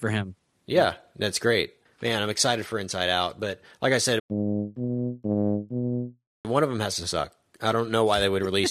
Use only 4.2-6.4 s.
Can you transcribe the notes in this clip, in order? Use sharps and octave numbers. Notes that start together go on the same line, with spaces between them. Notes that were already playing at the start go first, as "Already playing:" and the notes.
G#2
B2
G#2
B2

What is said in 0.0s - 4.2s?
for him. Yeah, that's great, man. I'm excited for Inside Out, but like I said,